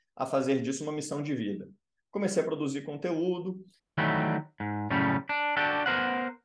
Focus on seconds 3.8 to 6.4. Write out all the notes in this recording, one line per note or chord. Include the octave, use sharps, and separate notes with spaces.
D#3 E3 F#3 G3 A3
G#2
F#2 A2 C#3 G3
D4
D4 F#4 G4 A4
B3 A#4 C5 F#5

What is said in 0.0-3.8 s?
a fazer disso uma missão de vida. Comecei a produzir conteúdo